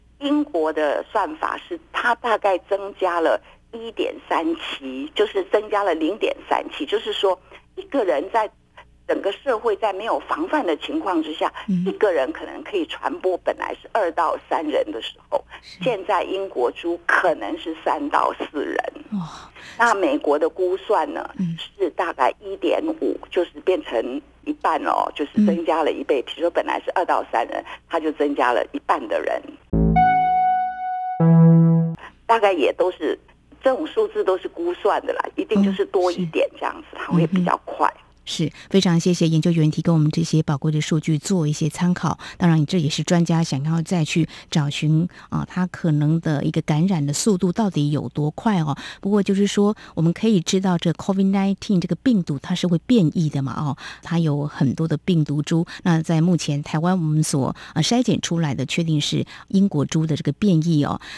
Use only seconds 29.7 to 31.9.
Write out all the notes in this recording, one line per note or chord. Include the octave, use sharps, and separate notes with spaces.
A1
F#5
E3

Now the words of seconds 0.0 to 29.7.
英国的算法是它大概增加了一点三七，就是增加了零点三七，就是说一个人在整个社会在没有防范的情况之下，一个人可能可以传播本来是二到三人的时候，现在英国猪可能是三到四人。那美国的估算呢是大概一点五，就是变成。一半哦，就是增加了一倍。比如说，本来是二到三人，他就增加了一半的人，